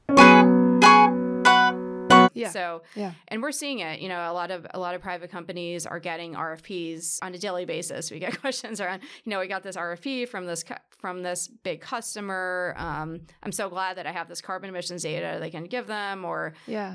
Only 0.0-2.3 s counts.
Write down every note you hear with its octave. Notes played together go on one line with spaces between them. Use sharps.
C#4
F#3 B3 G#4 B4 G#5 C#6
G#4 B4 G#5 C#6
B4 F#5 C#6
F#3 B3 B4 F#5 C#6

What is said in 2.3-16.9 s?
Yeah. So yeah. and we're seeing it. You know, a lot of a lot of private companies are getting RFPs on a daily basis. We get questions around, you know, we got this RFP from this from this big customer. Um, I'm so glad that I have this carbon emissions data they can give them, or Yeah.